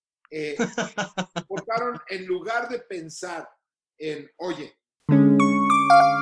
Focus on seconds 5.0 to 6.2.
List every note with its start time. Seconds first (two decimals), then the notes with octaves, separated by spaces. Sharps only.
5.09 D3 G#3 C#4
5.40 C#6
5.70 D6
5.90 F5
6.00 F5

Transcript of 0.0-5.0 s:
eh, en lugar de pensar en, oye,